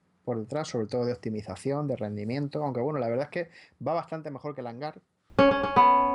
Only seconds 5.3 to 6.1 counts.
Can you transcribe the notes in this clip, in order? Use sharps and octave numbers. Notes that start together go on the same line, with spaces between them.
C#4
C#4
C#4
B3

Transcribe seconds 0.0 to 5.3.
por detrás, sobre todo de optimización, de rendimiento, aunque bueno, la verdad es que va bastante mejor que el hangar,